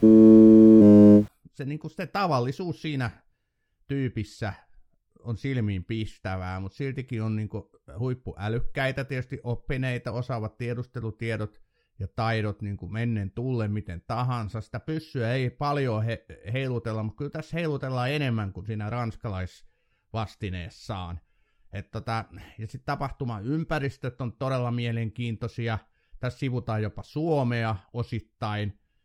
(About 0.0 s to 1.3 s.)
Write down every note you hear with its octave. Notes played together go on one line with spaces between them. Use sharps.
A2
G#2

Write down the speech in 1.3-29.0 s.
se, niinku se tavallisuus siinä tyypissä on silmiin pistävää, mutta siltikin on niinku huippuälykkäitä, tietysti oppineita, osaavat tiedustelutiedot ja taidot niin kuin mennen tulle miten tahansa. Sitä pyssyä ei paljon he, heilutella, mutta kyllä tässä heilutellaan enemmän kuin siinä ranskalaisvastineessaan. Et tota, ja sitten tapahtumaympäristöt on todella mielenkiintoisia. Tässä sivutaan jopa Suomea osittain.